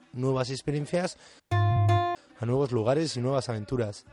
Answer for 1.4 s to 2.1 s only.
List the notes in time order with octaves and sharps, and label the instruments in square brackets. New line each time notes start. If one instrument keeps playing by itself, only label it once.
[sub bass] G#2 [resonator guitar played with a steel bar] F4
[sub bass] A#2
G#2
[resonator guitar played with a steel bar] F4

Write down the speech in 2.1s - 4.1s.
a nuevos lugares y nuevas aventuras.